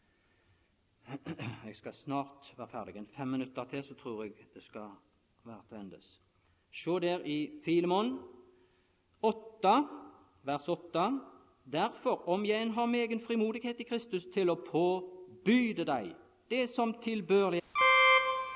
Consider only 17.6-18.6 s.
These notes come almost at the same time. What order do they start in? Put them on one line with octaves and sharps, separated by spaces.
D6 C6 C5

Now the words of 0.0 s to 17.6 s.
Jeg skal snart være ferdig. En fem minutter til, så tror jeg det skal være til endes. Se der i Filemon 8, vers 8. Derfor, om jeg en har megen frimodighet i Kristus til å påbyde deg det som tilbørlig